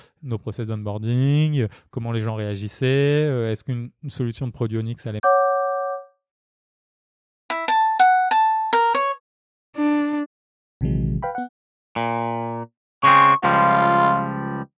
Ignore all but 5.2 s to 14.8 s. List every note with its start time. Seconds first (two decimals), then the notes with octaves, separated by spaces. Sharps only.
5.23 C#5 F#5 D6 G6
7.50 E4
7.68 A5
7.99 F#5
8.31 A5
8.73 A#4
8.95 C#5
9.77 D4
10.81 A#1 C3 D#3 E3 F#3 G#3
11.22 B4 F5 G5 B5
11.35 B3 F#5
11.96 A#2
13.03 C#3 G#3 C4 C#6
13.44 C#2 F3 G3 F4